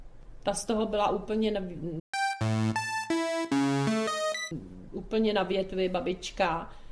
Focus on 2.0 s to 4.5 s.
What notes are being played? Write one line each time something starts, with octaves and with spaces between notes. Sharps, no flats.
G5
A2
A5
E4
C#3
A3
D#5
B6